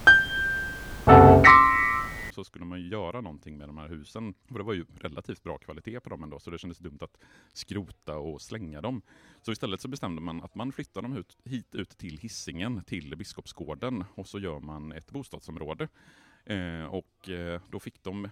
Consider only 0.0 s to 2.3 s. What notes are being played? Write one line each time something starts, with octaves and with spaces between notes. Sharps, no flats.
G6
F#1 C2 A4 F#5
C6 D6 E6 A#6 B6 C#7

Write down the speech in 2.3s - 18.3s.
så skulle man göra någonting med de här husen. För det var ju relativt bra kvalitet på dem ändå, så det kändes dumt att skrota och slänga dem. Så istället så bestämde man att man flyttar dem hit ut till Hisingen, till Biskopsgården och så gör man ett bostadsområde. Eh, och eh, då fick de